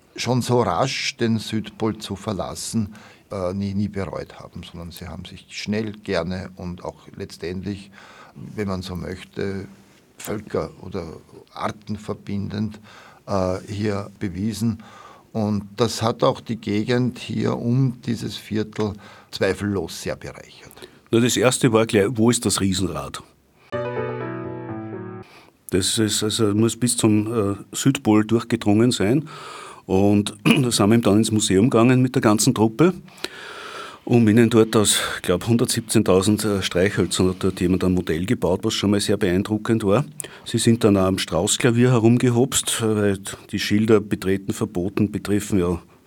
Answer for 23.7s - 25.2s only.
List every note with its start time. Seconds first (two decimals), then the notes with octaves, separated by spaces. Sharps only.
23.72 B2 D5
23.85 B4
23.96 B2 A4
24.09 A4
24.21 F#3 E4
24.44 B2
24.68 A2
24.93 F#3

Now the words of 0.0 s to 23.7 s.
schon so rasch den Südpol zu verlassen, äh, nie, nie bereut haben, sondern sie haben sich schnell, gerne und auch letztendlich, wenn man so möchte, Völker oder Arten verbindend hier bewiesen. Und das hat auch die Gegend hier um dieses Viertel zweifellos sehr bereichert. Das erste war gleich, wo ist das Riesenrad?